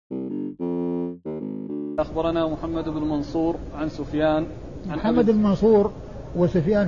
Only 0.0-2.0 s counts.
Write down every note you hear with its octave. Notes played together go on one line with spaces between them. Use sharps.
C2
G1
F2
D#2
G#1
D2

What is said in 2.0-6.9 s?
أخبرنا محمد بن منصور عن سفيان عن محمد بن منصور وسفيان